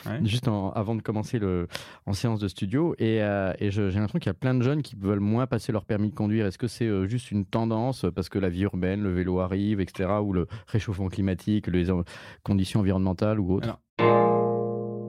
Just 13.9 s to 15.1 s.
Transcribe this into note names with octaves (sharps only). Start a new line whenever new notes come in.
A#2 F3 G#3